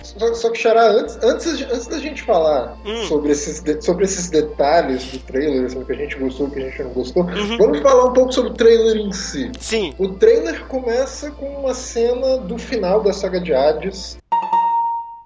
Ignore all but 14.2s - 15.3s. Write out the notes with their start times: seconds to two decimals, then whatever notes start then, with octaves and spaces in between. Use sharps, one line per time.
14.32 A#5
14.42 A5
14.53 A#5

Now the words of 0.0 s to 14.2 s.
Só, só que, Xará, antes, antes, antes da gente falar hum. sobre, esses de, sobre esses detalhes do trailer, sobre o que a gente gostou e o que a gente não gostou, uhum. vamos falar um pouco sobre o trailer em si. Sim. O trailer começa com uma cena do final da saga de Hades.